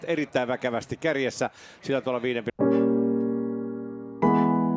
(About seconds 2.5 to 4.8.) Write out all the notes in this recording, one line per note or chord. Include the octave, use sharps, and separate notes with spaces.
A#2 G3 A#3 C#4
E3 G#3 B3 B5